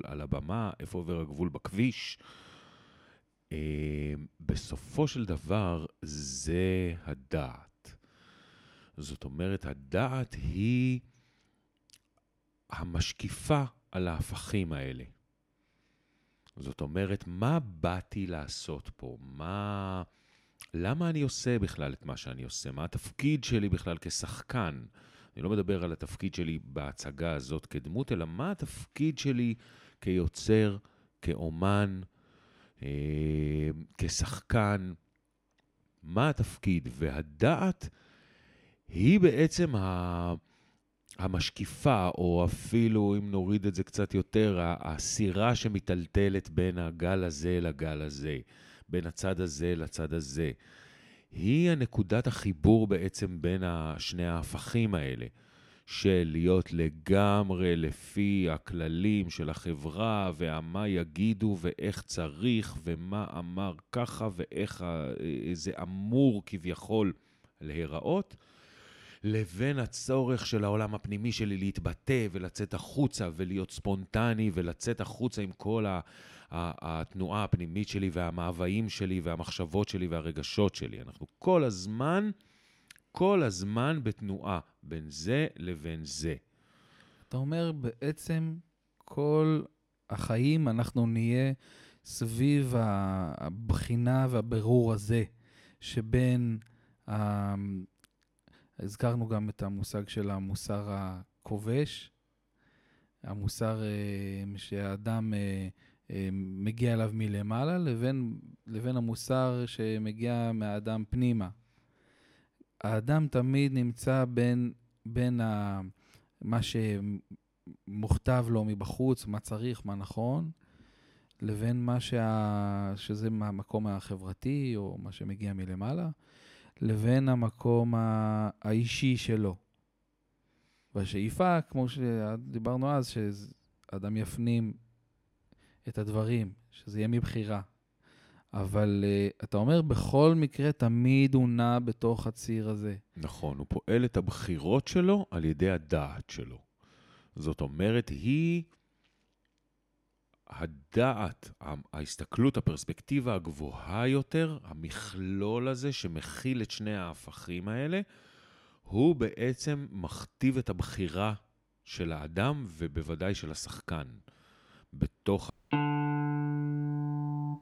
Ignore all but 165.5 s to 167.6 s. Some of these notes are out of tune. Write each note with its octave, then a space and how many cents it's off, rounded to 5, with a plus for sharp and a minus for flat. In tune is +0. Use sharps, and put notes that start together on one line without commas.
D3 +0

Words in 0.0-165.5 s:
על הבמה, איפה עובר הגבול בכביש. אה, בסופו של דבר, זה הדעת. זאת אומרת, הדעת היא המשקיפה על ההפכים האלה. זאת אומרת, מה באתי לעשות פה? מה... למה אני עושה בכלל את מה שאני עושה? מה התפקיד שלי בכלל כשחקן? אני לא מדבר על התפקיד שלי בהצגה הזאת כדמות, אלא מה התפקיד שלי כיוצר, כאומן, אה, כשחקן? מה התפקיד? והדעת היא בעצם ה... המשקיפה, או אפילו, אם נוריד את זה קצת יותר, הסירה שמיטלטלת בין הגל הזה לגל הזה. בין הצד הזה לצד הזה. היא הנקודת החיבור בעצם בין שני ההפכים האלה, של להיות לגמרי לפי הכללים של החברה, והמה יגידו, ואיך צריך, ומה אמר ככה, ואיך זה אמור כביכול להיראות. לבין הצורך של העולם הפנימי שלי להתבטא ולצאת החוצה ולהיות ספונטני ולצאת החוצה עם כל התנועה הפנימית שלי והמאוויים שלי והמחשבות שלי והרגשות שלי. אנחנו כל הזמן, כל הזמן בתנועה בין זה לבין זה. אתה אומר בעצם כל החיים אנחנו נהיה סביב הבחינה והבירור הזה, שבין הזכרנו גם את המושג של המוסר הכובש, המוסר אה, שהאדם אה, אה, מגיע אליו מלמעלה, לבין, לבין המוסר שמגיע מהאדם פנימה. האדם תמיד נמצא בין, בין ה, מה שמוכתב לו מבחוץ, מה צריך, מה נכון, לבין מה שה, שזה מהמקום החברתי או מה שמגיע מלמעלה. לבין המקום האישי שלו. והשאיפה, כמו שדיברנו אז, שאדם יפנים את הדברים, שזה יהיה מבחירה. אבל uh, אתה אומר, בכל מקרה, תמיד הוא נע בתוך הציר הזה. נכון, הוא פועל את הבחירות שלו על ידי הדעת שלו. זאת אומרת, היא הדעת, ההסתכלות, הפרספקטיבה הגבוהה יותר, המכלול הזה שמכיל את שני ההפכים האלה, הוא בעצם מכתיב את הבחירה של האדם ובוודאי של השחקן בתוך